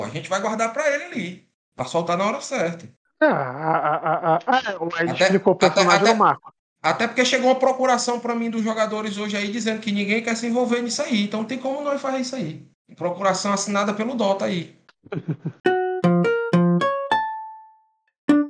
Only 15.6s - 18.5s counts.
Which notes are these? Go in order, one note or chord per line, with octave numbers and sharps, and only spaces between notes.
F#4
F3
A#4
F3
C#5
A5
D4